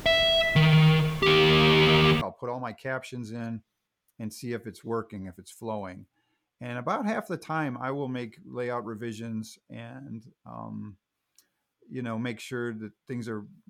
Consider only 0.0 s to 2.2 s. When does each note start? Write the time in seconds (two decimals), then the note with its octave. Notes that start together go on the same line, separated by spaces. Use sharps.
0.06 E5
0.56 D#3
1.23 D#2 G4